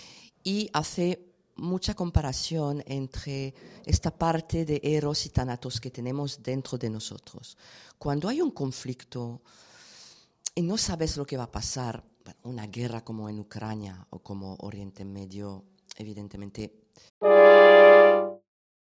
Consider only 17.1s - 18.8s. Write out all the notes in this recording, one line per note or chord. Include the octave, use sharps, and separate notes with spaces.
G#2 G3 F4 G#4 D5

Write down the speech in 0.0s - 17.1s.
Y hace mucha comparación entre esta parte de eros y tanatos que tenemos dentro de nosotros. Cuando hay un conflicto y no sabes lo que va a pasar, una guerra como en Ucrania o como Oriente Medio, evidentemente